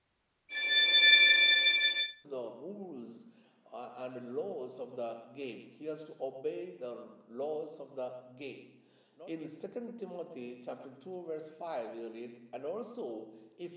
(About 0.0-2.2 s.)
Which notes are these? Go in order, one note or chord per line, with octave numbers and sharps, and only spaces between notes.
A6 D7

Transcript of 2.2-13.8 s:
the rules uh, and laws of the game. He has to obey the laws of the game. In 2 Timothy chapter 2 verse 5 you read, and also if